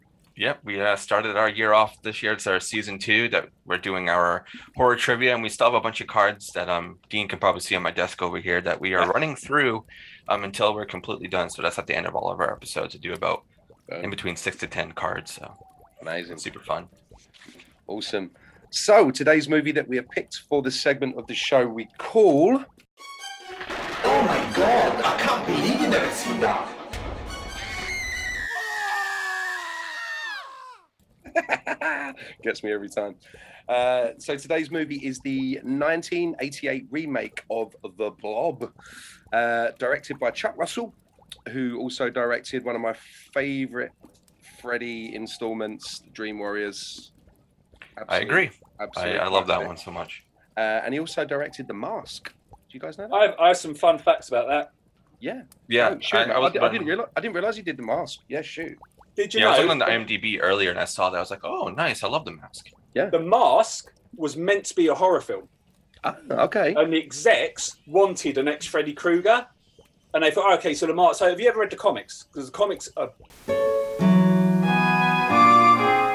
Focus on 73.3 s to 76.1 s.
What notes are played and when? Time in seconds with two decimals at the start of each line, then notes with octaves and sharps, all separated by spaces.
73.48 A4 C#5
73.99 E3 F#3 E4
74.63 B3 G#5
75.29 A#2 D4 F4 F#4 D6
75.76 C4 G#4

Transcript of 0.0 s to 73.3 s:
Yep, we uh, started our year off this year. It's our season two that we're doing our horror trivia, and we still have a bunch of cards that um Dean can probably see on my desk over here that we are running through um until we're completely done. So that's at the end of all of our episodes to do about in between six to ten cards. So Amazing. super fun. Awesome. So today's movie that we have picked for the segment of the show we call Oh my god, I can't believe you never seen that. gets me every time. Uh, so today's movie is the 1988 remake of The Blob, uh, directed by Chuck Russell, who also directed one of my favorite Freddy installments, Dream Warriors. I Absolute- agree. I, I love that one so much. Uh, and he also directed The Mask. Do you guys know that? I have, I have some fun facts about that. yeah. Yeah, Oh, shoot, I, man. I was. I, didn't realize. I didn't realize he did The Mask. Yeah, shoot. Did you yeah, I was looking on the IMDb earlier and I saw that. I was like, oh, nice. I love the mask. Yeah. The Mask was meant to be a horror film, Ah, okay. and the execs wanted an ex Freddy Krueger, and they thought, okay, so the Mask. So have you ever read the comics? Because the comics are